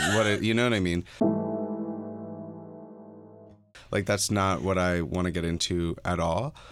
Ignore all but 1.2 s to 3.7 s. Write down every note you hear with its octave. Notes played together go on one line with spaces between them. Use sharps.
G#2 E3 G3 A3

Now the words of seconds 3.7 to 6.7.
Like that's not what I want to get into at all.